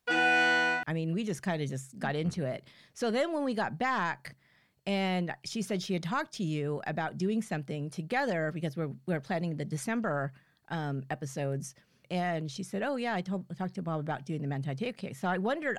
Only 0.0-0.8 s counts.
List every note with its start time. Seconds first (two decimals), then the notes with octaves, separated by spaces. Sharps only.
0.08 E3 B3 B4